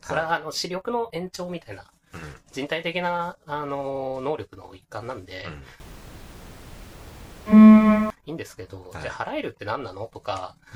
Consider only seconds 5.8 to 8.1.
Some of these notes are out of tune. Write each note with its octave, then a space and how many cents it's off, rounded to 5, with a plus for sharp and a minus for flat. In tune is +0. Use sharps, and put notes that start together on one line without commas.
A3 -35